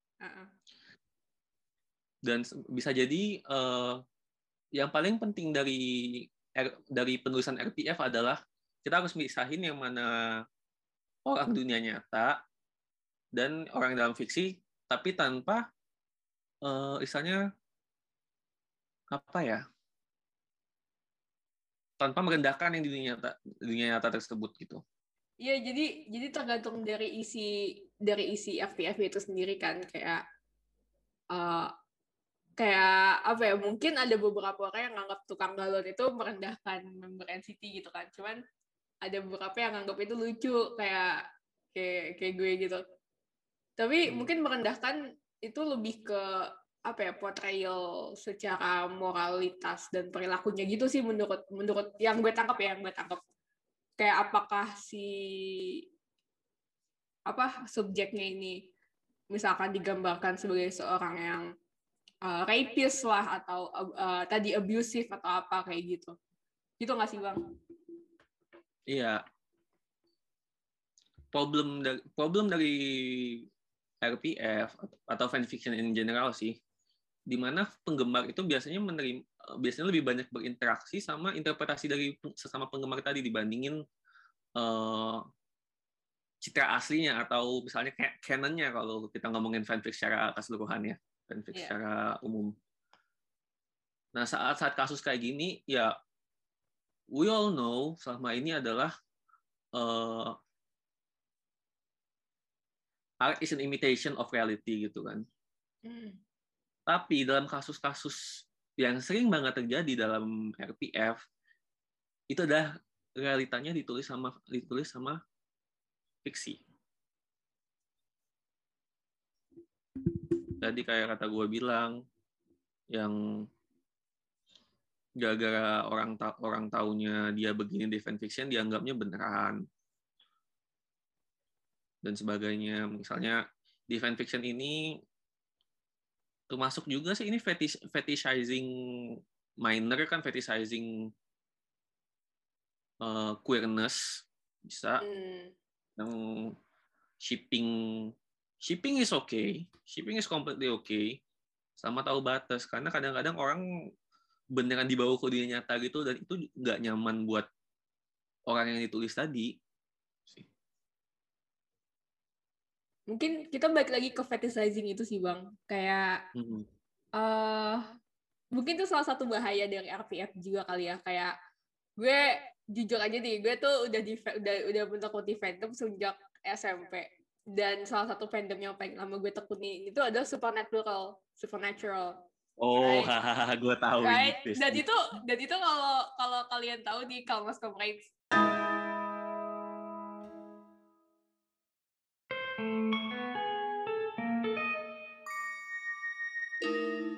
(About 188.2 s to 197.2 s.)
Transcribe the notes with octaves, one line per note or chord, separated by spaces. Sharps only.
G#3 E4 D#6 G6 A6
C5
A3
C#6
B3
G#4
A4
A#3
A4
D#5
D6 A#6 C#7
A3 D#4 E4 A#4